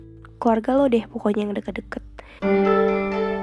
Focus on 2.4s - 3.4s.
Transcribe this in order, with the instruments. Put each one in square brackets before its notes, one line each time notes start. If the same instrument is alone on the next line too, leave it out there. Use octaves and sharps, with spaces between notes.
[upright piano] G3 [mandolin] D4
[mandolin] A4 E5 A5
D4
A4 E5 A5